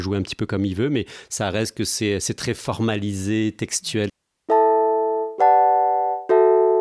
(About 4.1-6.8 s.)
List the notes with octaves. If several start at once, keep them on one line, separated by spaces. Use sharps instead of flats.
E4 A4 E5 A5
G4 B4 D5 F#5 A5
F#4 A4 E5 A5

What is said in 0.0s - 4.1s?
jouer un petit peu comme il veut, mais ça reste que c'est très formalisé, textuel,